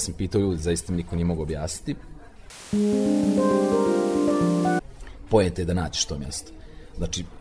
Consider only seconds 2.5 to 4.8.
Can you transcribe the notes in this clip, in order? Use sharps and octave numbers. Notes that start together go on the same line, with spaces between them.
G#3
C4
D4
G3
C5
G4
A#4
F4
D4
D5
F3
F#5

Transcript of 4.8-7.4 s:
Pojenta je da nađeš to mjesto. Znači,